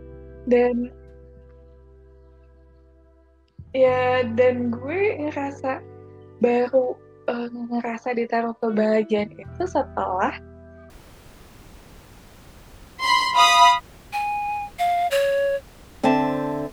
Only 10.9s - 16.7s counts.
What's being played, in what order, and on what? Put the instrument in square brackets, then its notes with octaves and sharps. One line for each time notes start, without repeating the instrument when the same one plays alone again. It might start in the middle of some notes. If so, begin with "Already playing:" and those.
[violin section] B5 C6
F5 B5 D#6
[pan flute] G#5
F5
C#5
[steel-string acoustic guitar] D3 C4 C5 E5 A5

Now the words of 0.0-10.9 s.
dan ya dan gue ngerasa baru uh, ngerasa ditaruh kebahagiaan itu setelah